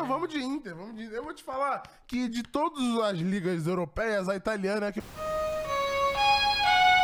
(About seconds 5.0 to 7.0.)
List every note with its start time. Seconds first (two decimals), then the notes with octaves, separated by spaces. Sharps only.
5.17 D#5
5.66 C#5
6.17 G#5
6.66 F#5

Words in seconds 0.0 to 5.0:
Não, né? vamos de Inter, vamos de Inter. Eu vou te falar que de todas as ligas europeias, a italiana é a que